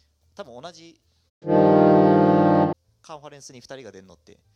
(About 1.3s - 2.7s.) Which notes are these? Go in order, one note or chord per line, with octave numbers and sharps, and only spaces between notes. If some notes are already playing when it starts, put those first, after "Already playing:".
G2 D#3 F3